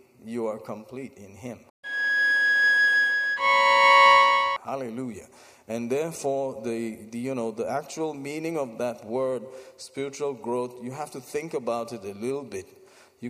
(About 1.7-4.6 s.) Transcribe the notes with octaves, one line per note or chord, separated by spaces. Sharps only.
G#6
C#5 A#5 B5 C#6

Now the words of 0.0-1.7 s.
You are complete in Him.